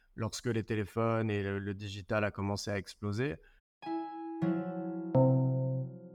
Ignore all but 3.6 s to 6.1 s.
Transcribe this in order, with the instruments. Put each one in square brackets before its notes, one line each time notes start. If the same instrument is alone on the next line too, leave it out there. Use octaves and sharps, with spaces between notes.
[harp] E4 G#5
F3 F#3 E4
[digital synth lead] C3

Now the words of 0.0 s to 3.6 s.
lorsque les téléphones et le, digital a commencé à exploser,